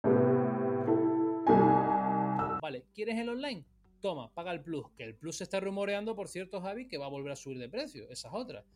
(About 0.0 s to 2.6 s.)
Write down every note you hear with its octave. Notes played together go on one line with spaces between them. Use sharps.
A2 C3 B3
E4 A4
C2 D#4 G#5
E6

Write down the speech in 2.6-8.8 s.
vale, ¿quieres el online? Toma, paga el Plus, que el Plus se está rumoreando, por cierto, Javi, que va a volver a subir de precio, esa es otra.